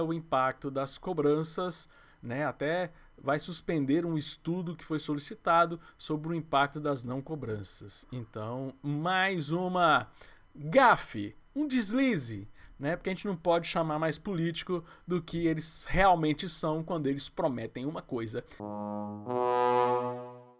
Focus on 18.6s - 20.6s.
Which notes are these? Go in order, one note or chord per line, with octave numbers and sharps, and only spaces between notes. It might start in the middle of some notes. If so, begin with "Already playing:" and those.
Already playing: G#2
B2